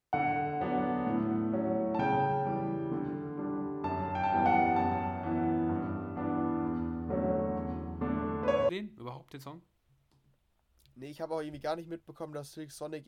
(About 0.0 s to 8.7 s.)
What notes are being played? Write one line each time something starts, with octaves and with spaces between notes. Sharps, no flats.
D3 F#5
F#3 B3 D4
A2
F#3 C#4
A5
C#3 G5
E3 G3
D3
G3 D4
F#2 A5
G5
A5
E3 G3 B3 G5
F#5
F#2 A5
E3 B3
G2
E3 B3 D4
E2
D3 F#3 A3 C#4
E2
D3 A3 D4
B4
C#5